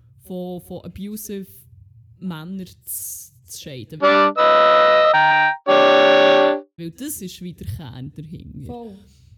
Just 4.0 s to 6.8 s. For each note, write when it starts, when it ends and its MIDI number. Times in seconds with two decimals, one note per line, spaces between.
4.03 4.25 55
4.03 4.25 62
4.38 5.11 71
4.38 5.11 75
4.38 5.11 88
5.14 5.50 79
5.14 5.50 82
5.69 6.55 62
5.69 6.55 67
5.69 6.55 73